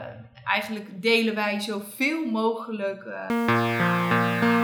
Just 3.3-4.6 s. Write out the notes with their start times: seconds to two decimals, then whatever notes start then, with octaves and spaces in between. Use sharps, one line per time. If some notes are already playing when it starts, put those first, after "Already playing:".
Already playing: A#3
3.48 A#2
3.80 F3
4.11 A#2
4.42 A#3